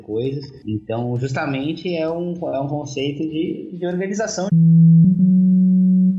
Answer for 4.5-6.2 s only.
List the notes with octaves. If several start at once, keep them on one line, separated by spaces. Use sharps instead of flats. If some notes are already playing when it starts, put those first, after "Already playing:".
E3
F#3
F#3